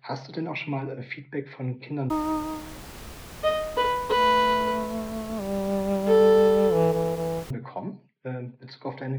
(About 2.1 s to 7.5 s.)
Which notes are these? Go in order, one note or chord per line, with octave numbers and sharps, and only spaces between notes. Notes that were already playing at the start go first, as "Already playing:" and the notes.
Already playing: D#4
D#5
B4
A3 B4
G3
A4
E3
E3
E3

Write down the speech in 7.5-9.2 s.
bekommen, äh, in Bezug auf deine